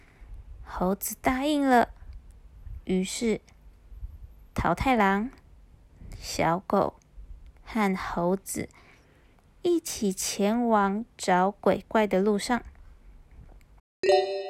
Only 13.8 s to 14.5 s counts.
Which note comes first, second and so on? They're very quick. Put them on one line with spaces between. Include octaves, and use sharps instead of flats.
F#4 G4 D5 F#5